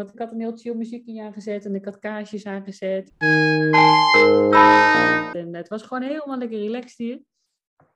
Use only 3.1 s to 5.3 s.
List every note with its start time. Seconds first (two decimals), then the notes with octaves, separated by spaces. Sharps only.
3.22 D#3 G#5
3.74 G#5 A5 C6
4.14 G#2 A#4
4.53 D#4 A5 B5 E6
4.94 A#1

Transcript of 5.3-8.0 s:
En het was gewoon helemaal lekker relaxed hier.